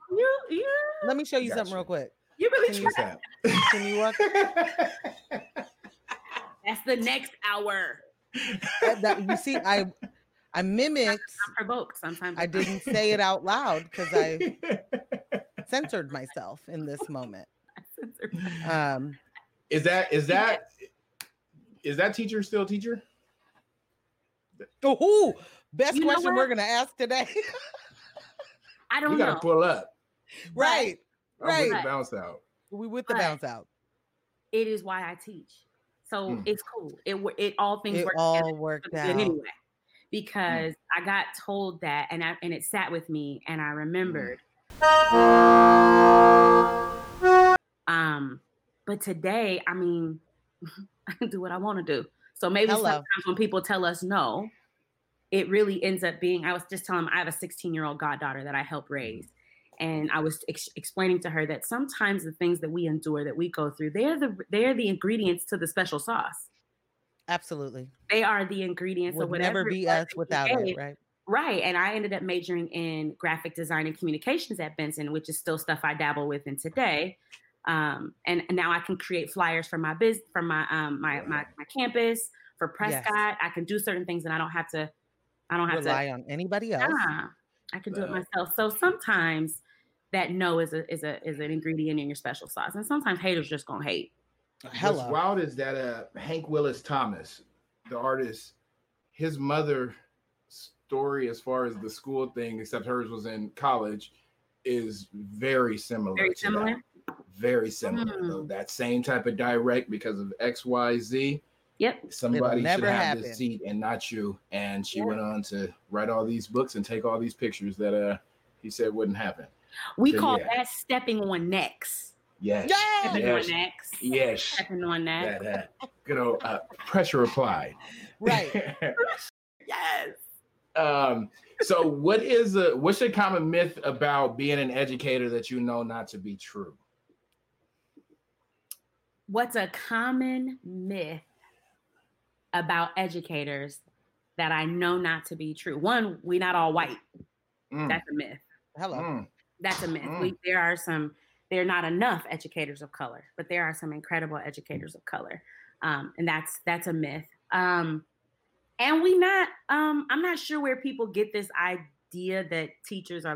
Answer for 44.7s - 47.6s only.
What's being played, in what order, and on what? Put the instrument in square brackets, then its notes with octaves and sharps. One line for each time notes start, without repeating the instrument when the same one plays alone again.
[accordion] D#5 A#5 G6
F3 A#3
F#4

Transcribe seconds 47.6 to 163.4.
Um, but today, I mean, I can do what I want to do. So maybe Hello. sometimes when people tell us no, it really ends up being. I was just telling them I have a 16 year old goddaughter that I help raise, and I was ex- explaining to her that sometimes the things that we endure, that we go through, they're the they're the ingredients to the special sauce. Absolutely. They are the ingredients Would of whatever never be us that you without it, right? Right. And I ended up majoring in graphic design and communications at Benson, which is still stuff I dabble with in today. Um, and, and now I can create flyers for my biz, for my um my my, my campus, for Prescott. I can do certain things and I don't have to I don't have Rely to on anybody else. Nah, I can do it myself. So sometimes that no is a is a is an ingredient in your special sauce. And sometimes haters just gonna hate. Hello. What's wild is that uh, Hank Willis Thomas, the artist, his mother story as far as the school thing, except hers was in college, is very similar. Very similar. that. Very similar. Mm. though. That same type of direct because of X, Y, Z. Yep. Somebody should have happen. this seat and not you. And she Yeah. went on to write all these books and take all these pictures that uh he said wouldn't happen. We So, call yeah. that stepping on necks. Yes. Yeah. Stepping Yes. on necks. Yes. Stepping on necks. That uh, good old uh, pressure applied. Right. Yes. um, so what is a what's a common myth about being an educator that you know not to be true? What's a common myth about educators that I know not to be true? One, we not all white. Mm, That's a myth. Hello. mm, That's a myth. Mm. We, there are some, there are not enough educators of color, but there are some incredible educators of color. Um, and that's that's a myth. Um, and we not, um, I'm not sure where people get this idea that teachers are